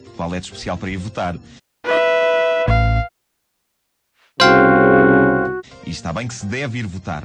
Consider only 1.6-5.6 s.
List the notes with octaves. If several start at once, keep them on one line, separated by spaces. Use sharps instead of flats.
B4 E5
A1 F5
C2 C#3 F#4 C5 F5 G5